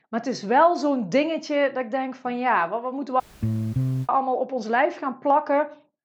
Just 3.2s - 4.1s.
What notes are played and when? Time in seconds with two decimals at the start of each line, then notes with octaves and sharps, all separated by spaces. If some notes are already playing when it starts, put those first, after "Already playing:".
3.43 A2
3.76 C3